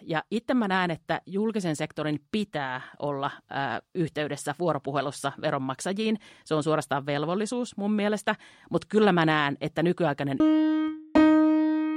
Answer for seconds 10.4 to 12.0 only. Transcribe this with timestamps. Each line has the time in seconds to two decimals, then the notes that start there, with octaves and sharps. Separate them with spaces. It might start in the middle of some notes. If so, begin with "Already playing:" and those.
Already playing: D#4
11.15 D#4